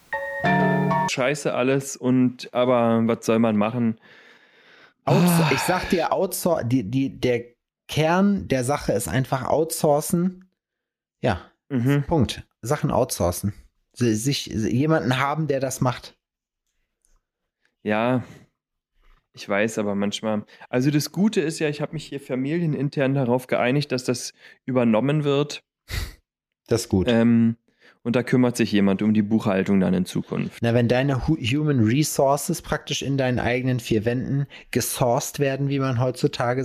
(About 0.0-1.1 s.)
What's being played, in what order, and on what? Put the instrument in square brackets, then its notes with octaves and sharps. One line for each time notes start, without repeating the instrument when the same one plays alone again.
[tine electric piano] C#5 A5 A#6
[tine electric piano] D3 F#3 A#5 [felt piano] F5 A6 D7
[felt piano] G#4 E5
A#5 C#6